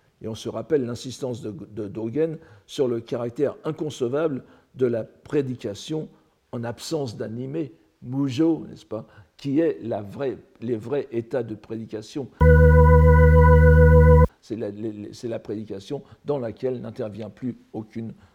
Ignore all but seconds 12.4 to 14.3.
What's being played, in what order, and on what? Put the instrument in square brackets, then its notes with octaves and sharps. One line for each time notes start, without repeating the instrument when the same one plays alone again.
[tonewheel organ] D#2 B4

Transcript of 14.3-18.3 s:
C'est la, prédication dans laquelle n'intervient plus aucune